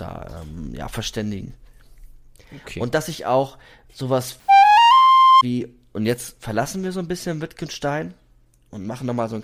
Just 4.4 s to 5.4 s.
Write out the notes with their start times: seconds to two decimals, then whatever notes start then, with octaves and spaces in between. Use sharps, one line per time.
4.49 G5
4.63 G#5
4.77 A#5
4.91 C6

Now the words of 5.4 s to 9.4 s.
wie, und jetzt verlassen wir so ein bisschen Wittgenstein und machen nochmal so einen